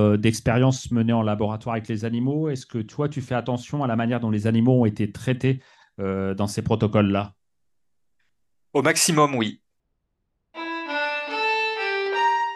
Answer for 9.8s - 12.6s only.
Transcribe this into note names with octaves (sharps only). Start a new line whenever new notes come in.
E4
D4
A4
G4
A#5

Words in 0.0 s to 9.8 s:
d'expériences menées en laboratoire avec les animaux. Est-ce que toi, tu fais attention à la manière dont les animaux ont été traités dans ces protocoles-là? Au maximum, oui.